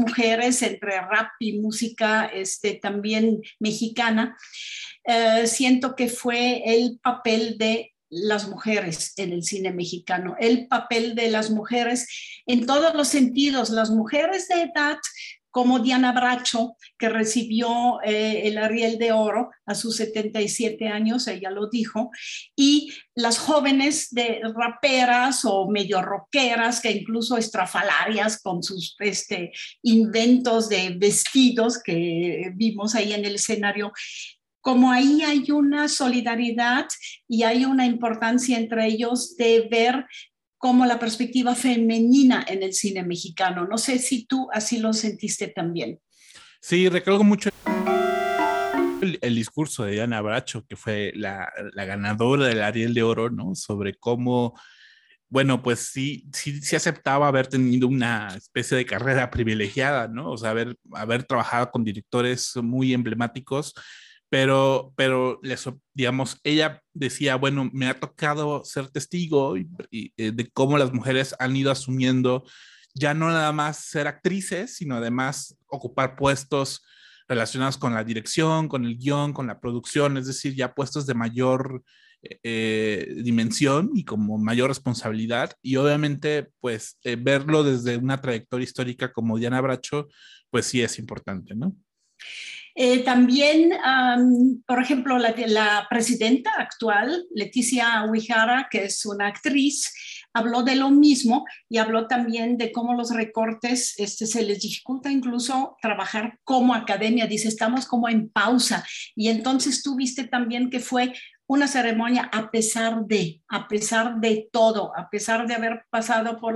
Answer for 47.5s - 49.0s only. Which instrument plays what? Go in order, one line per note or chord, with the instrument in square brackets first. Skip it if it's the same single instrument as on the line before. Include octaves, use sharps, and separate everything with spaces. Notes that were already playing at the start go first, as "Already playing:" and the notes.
[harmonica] F#3 [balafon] G3 A3 D#4
[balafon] F#4 G5 [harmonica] G4 E5 F5
[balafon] D#4 A5
C#4 F4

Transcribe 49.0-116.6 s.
el, discurso de Diana Bracho, que fue la, ganadora del Ariel de Oro, ¿no? Sobre cómo bueno, pues sí, sí, sí aceptaba haber tenido una especie de carrera privilegiada, ¿no? O sea, haber, haber trabajado con directores muy emblemáticos, pero, pero digamos, ella decía, bueno, me ha tocado ser testigo eh, de cómo las mujeres han ido asumiendo ya no nada más ser actrices, sino además ocupar puestos relacionados con la dirección, con el guion, con la producción, es decir, ya puestos de mayor eh, dimensión y como mayor responsabilidad. Y obviamente, pues eh, verlo desde una trayectoria histórica como Diana Bracho, pues sí es importante, ¿no? Eh, también, por ejemplo, la, presidenta actual, Leticia Huijara, que es una actriz, habló de lo mismo y habló también de cómo los recortes este, se les dificulta incluso trabajar como academia. Dice, estamos como en pausa. Y entonces tú viste también que fue una ceremonia a pesar de, a pesar de todo, a pesar de haber pasado por